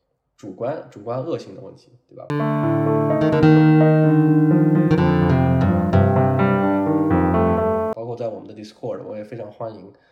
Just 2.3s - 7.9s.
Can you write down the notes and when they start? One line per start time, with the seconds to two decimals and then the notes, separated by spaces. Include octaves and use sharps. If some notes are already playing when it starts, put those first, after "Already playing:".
Already playing: D3
2.40 A3
2.63 A2
2.86 A3
3.10 D#4
3.21 D#3
3.32 D3 A#3
3.43 D#3
3.56 A#3
3.81 D#4
4.04 D3
4.27 D3
4.51 F3
4.75 F3
4.91 D#3
4.98 F2 D3
5.22 F2
5.30 C3
5.46 F2
5.61 G2
5.69 F3
5.93 G2 C3
6.16 C3
6.39 G3
6.62 D4
6.86 D#3
7.10 F2
7.34 A3
7.58 A3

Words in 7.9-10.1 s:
包括在我们的 Discord，我也非常欢迎